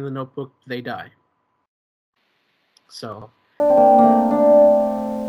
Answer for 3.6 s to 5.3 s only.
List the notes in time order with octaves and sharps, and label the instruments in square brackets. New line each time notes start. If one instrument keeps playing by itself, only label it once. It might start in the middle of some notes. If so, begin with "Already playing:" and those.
Already playing: [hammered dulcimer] D4
C4
A#3
A#3
A3
D4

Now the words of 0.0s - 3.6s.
in the notebook, they die. So,